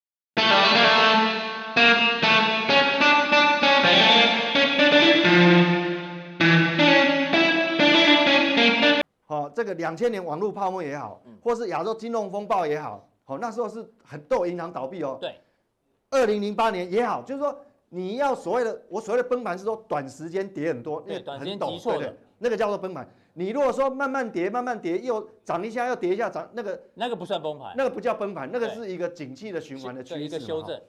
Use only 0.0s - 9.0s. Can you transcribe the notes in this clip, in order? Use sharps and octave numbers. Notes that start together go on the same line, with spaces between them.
A3
G3
A3
A#3
A3
A#3
A3
C#4
D4
D4
C#4
F3
G3
A3
A#3
C#4
D4
D4
E4
F3
E3
D4
C#4
E4
D4
E4
D4
C#4
A#3
D4